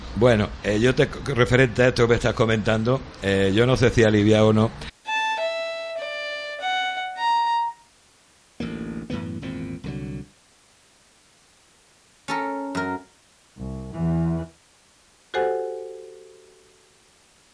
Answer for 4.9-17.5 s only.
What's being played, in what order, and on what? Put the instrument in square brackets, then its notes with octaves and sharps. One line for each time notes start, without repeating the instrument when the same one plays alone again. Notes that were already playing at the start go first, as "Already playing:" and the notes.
[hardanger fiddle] A5
E5
D5
F#5
A#5
[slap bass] A1 D2 A#3
F#2 A2 E3 B3
G#1 E2 A#2 C4
C2 D3 F#3
[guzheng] C#4 A4 A#4
F#2 A#4
[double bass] C2
E2 E3
[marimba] F#4 G4 A4 C5 F#5 G#5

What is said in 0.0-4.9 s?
Bueno, eh, yo te referente a esto que estás comentando, eh, yo no sé si aliviado o no.